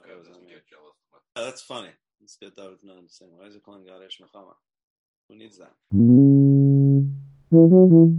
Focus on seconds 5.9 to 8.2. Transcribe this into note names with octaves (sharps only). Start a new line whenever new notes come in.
G2
A#2
B2
C#3
E3
F#3
E3